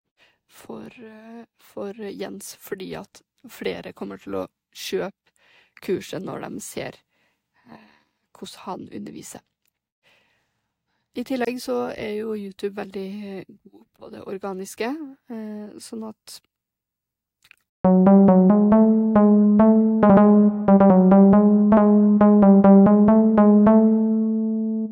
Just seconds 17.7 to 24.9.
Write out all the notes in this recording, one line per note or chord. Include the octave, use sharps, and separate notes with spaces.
F#3
G3
F#3
G#3
A3
G#3
A3
G#3
G3
G#3
G3
G3
F#3
G3
G#3
A3
G#3
G#3
G3
G3
G#3
A3
G#3
A3